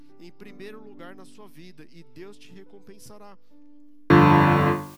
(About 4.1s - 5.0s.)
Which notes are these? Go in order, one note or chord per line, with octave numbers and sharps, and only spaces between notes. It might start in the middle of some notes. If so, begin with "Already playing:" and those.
Already playing: G1 F2 D3